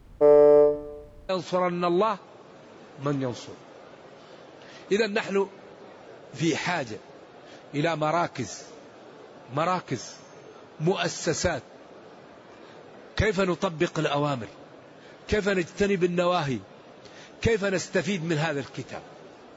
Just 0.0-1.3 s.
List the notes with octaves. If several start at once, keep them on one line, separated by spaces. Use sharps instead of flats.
D3